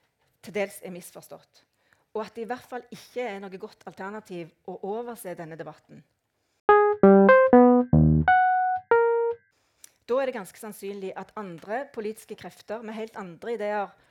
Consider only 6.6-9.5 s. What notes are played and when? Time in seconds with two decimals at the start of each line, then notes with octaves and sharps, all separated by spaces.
6.69 G#4
7.03 G3
7.29 C5
7.53 B3
7.93 D#2
8.28 F#5
8.91 A#4